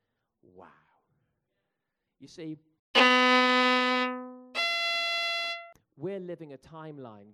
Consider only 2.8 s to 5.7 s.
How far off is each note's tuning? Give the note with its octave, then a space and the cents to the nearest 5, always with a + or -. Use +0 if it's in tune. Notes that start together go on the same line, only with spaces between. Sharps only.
B3 +35
F5 -45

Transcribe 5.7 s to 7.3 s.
we're living a timeline.